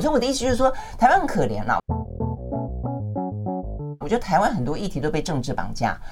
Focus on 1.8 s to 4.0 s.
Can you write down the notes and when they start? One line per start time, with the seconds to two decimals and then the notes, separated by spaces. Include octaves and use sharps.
1.89 E2 B2 A3
2.04 E1
2.20 E2 B2 A3
2.36 B1
2.52 B2 A3 C#4
2.68 B1
2.83 B2 A3 C#4
3.00 G#2
3.16 F#3 C#4
3.31 G#2
3.46 F#3 C#4
3.63 G#1
3.79 D3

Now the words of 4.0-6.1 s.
我觉得台湾很多议题都被政治绑架。